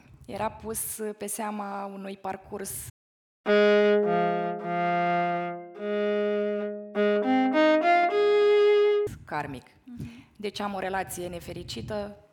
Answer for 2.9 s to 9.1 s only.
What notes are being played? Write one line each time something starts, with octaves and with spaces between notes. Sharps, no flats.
G#3
F3
F3
G#3
G#3
C4
D#4
F4
G#4